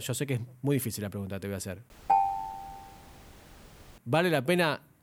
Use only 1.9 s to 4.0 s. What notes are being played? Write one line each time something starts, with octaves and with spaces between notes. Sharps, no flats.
G5 A5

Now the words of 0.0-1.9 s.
Yo sé que es muy difícil la pregunta te voy a hacer.